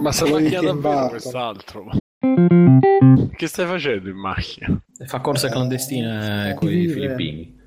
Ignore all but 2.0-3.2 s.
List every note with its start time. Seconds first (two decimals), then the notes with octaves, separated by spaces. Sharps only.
2.23 C4
2.37 F3
2.51 F3
2.67 C3
2.83 G4
3.01 C3